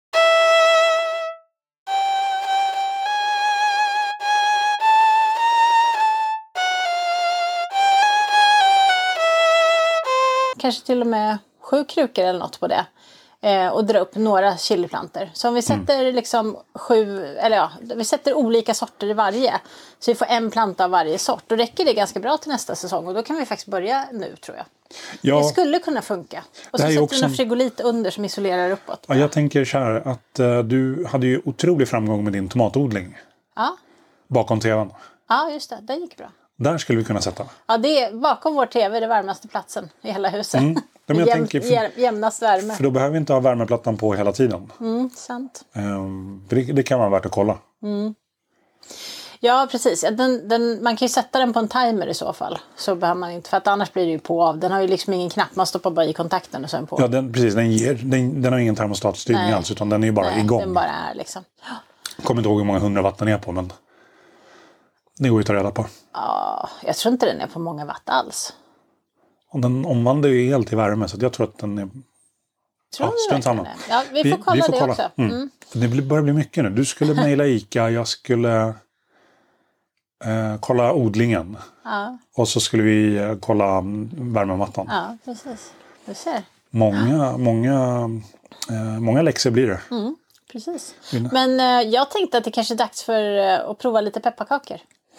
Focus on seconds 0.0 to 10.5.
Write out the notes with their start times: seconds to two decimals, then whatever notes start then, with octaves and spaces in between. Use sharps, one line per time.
0.14 E5
1.89 G5
2.47 G5
2.77 G5
3.06 G#5
4.22 G#5
4.82 A5
5.39 A#5
5.98 A5
6.57 F#5
6.85 F5
7.73 G5
8.02 G#5
8.31 G#5
8.61 G5
8.89 F#5
9.19 E5
10.06 C5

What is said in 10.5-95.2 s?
Kanske till och med sju krukor eller något på det. Eh, och dra upp några chiliplantor. Så om vi sätter liksom sju, eller ja, vi sätter olika sorter i varje. Så vi får en planta av varje sort. Då räcker det ganska bra till nästa säsong. Och då kan vi faktiskt börja nu tror jag. Ja, Det skulle kunna funka. Och så sätter också vi någon frigolit under som isolerar uppåt. ja, jag tänker så här att eh, du hade ju otrolig framgång med din tomatodling Ja, bakom tvn. Ja just det. Det gick bra. Där skulle vi kunna sätta. Ja, det är, bakom vår tv det varmaste platsen i hela huset. Mm. jag Jäm, tänker för- jäm, jämnast värme. För då behöver vi inte ha värmeplattan på hela tiden. Mm, sant. Ehm, det, det kan vara värt att kolla. Ja, precis. Ja, Den, den, man kan ju sätta den på en timer i så fall. Så behöver man inte, för att annars blir det ju på av. Den har ju liksom ingen knapp, man stoppar bara i kontakten och den på. Ja, den, precis. Den, ger, den, den har ingen termostatstyrning alls, utan den är ju bara Nej, igång. Den bara är liksom. Kommer inte ihåg hur många hundra watt den är på, men det går ju att ta reda på. Ja, jag tror inte den är på många watt alls. Och den omvandlar ju el till värme så jag tror att den är... Tror Ja, strunt samma. Ja, vi får kolla det också. Mm. Mm. Det blir- börjar bli mycket nu. Du skulle mejla ICA, jag skulle eh, kolla odlingen. Ja, Och så skulle vi eh, kolla mm, värmemattan. ja, precis. Du ser. Många, många, eh, många läxor blir det. Mm. Precis. Men eh, jag tänkte att det kanske är dags för eh, att prova lite pepparkakor.